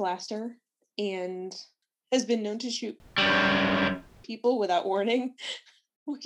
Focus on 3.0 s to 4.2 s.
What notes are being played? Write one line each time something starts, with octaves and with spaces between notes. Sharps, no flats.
F#2 G3